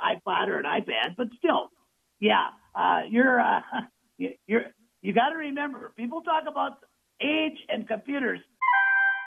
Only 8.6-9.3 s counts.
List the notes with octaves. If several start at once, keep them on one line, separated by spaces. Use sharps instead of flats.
C6
B5
G5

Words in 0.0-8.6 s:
iPod or an iPad, but still, yeah, uh, you're uh, you're you got to remember. People talk about age and computers.